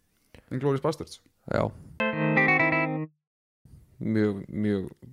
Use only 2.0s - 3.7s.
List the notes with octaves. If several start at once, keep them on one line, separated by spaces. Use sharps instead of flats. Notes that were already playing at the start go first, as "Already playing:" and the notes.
Already playing: A3 C5
D#3
C4 G4
F#4
D#3 E4
E4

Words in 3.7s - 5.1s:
mjög, mjög